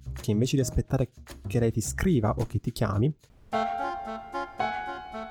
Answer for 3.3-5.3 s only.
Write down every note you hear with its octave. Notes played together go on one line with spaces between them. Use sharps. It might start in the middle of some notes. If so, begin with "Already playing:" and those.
A3 F5 G5
C#4 F4
A3
C#4 F4
A3 F#5 G#5
C#4 F4
A3